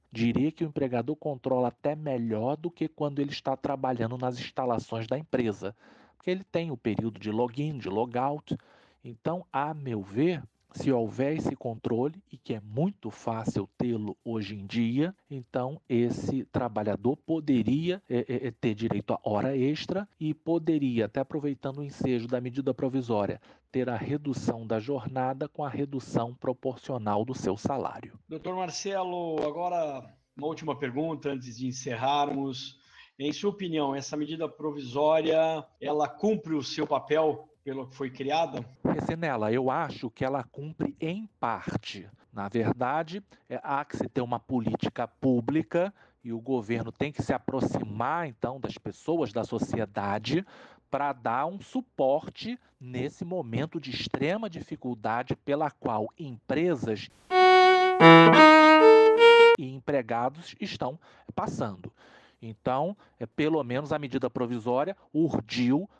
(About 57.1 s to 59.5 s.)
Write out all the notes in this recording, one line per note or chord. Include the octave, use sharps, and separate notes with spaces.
F#4
E3
D#4
A4
A#4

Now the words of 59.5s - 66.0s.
e empregados estão passando. Então, é, pelo menos a medida provisória urdiu